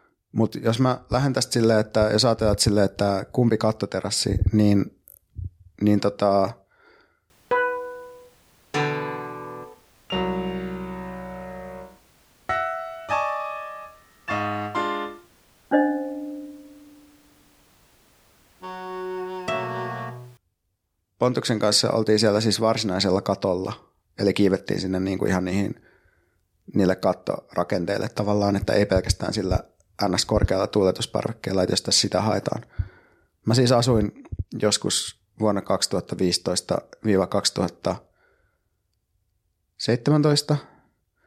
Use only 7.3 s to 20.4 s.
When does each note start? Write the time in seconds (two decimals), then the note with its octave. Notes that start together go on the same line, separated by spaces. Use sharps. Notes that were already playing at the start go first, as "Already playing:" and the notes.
7.51 B4
8.74 E2 B2 D3 B3 A4 D5
10.10 C2 F#3 F7
12.49 E5 F#5 E6 A#6
13.09 D5 D#5 G#5 A5 C#6
14.28 G#2 D#5 F5 C#6 A6 E7
14.75 G#3 D4 F4 C6
15.71 C#4 D4 C5 D#5
18.63 F#3 F#4
19.48 B2 A3 A#3 F#4 E5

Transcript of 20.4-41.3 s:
Pontuksen kanssa oltiin siellä siis varsinaisella katolla, eli kiivettiin sinne niin kuin ihan niihin, niille kattorakenteille tavallaan, että ei pelkästään sillä ns. korkealla tuuletusparvekkeella, että jos tässä sitä haetaan. Mä siis asuin joskus vuonna 2015-2017